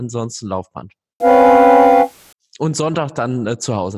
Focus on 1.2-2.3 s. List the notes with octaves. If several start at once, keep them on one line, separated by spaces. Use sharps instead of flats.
C4 C#4 B4 F5